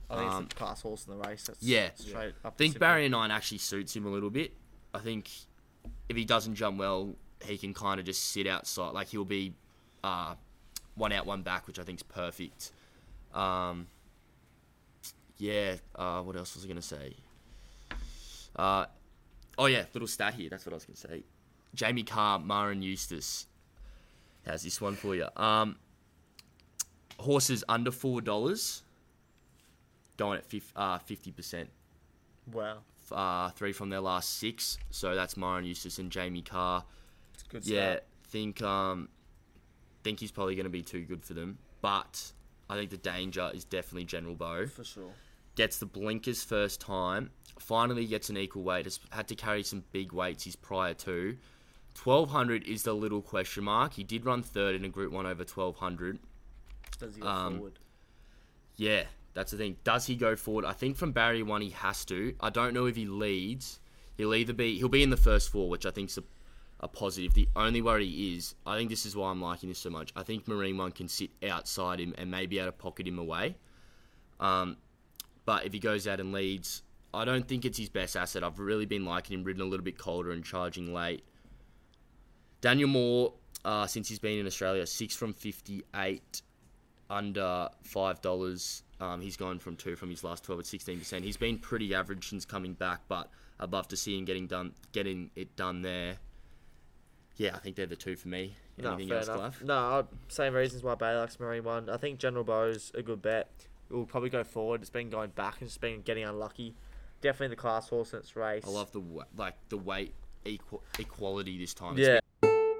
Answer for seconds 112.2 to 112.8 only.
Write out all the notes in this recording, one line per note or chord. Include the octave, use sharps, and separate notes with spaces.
A4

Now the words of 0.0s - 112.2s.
I think Um, it's the class horse in the race. That's Yeah. straight up. I think simple. Barrier Nine actually suits him a little bit. I think if he doesn't jump well, he can kind of just sit outside. Like he'll be uh, one out, one back, which I think is perfect. Um, yeah. Uh, what else was I gonna say? Uh, oh yeah, little stat here. That's what I was gonna say. Jamie Carr, Maher and Eustace. How's this one for you? Um, horses under four dollars. Going at uh, fifty percent Wow. uh, three from their last six. So that's Maher and Eustace and Jamie Carr. It's good Yeah, start. think um, think he's probably going to be too good for them. But I think the danger is definitely General Bow. For sure. Gets the blinkers first time. Finally gets an equal weight. Has had to carry some big weights his prior to. 1200 is the little question mark. He did run third in a Group 1 over 1200. Does he go Um, forward? Yeah, that's the thing. Does he go forward? I think from barrier one he has to. I don't know if he leads. He'll either be he'll be in the first four, which I think's a, a positive. The only worry is I think this is why I'm liking this so much. I think Marine One can sit outside him and maybe out of pocket him away. Um, but if he goes out and leads, I don't think it's his best asset. I've really been liking him ridden a little bit colder and charging late. Daniel Moor, uh, since he's been in Australia, six from fifty-eight under five dollars. Um, he's gone from two from his last twelve at sixteen percent. He's been pretty average since coming back, but I'd love to see him getting done, getting it done there. Yeah, I think they're the two for me. Anything fair else, enough. Clive? No, same reasons why likes Marine one. I think General Bow's a good bet. It will probably go forward. It's been going back and it's been getting unlucky. Definitely the class horse in its race. I love the wa- like the weight equal, equality this time. It's Yeah.